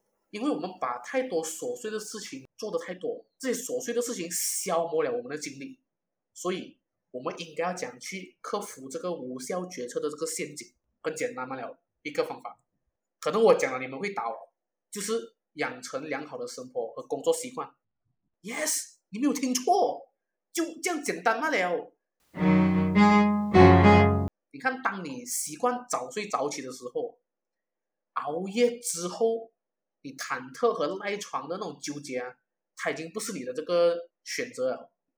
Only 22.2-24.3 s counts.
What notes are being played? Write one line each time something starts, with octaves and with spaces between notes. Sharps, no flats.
F#2 D#3 F#3
G#3 G#4
F#2 C#3 F3 F#3 F#4
G#3 G#4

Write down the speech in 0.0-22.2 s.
因为我们把太多琐碎的事情做的太多，这些琐碎的事情消磨了我们的精力，所以我们应该要讲去克服这个无效决策的这个陷阱。很简单嘛了，一个方法，可能我讲了你们会倒，就是养成良好的生活和工作习惯。Yes，你没有听错，就这样简单嘛了。